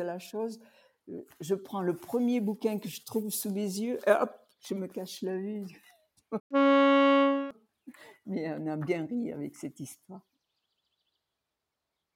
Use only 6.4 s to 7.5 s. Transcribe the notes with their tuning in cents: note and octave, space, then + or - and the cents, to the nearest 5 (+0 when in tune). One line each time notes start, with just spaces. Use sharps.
C#4 +0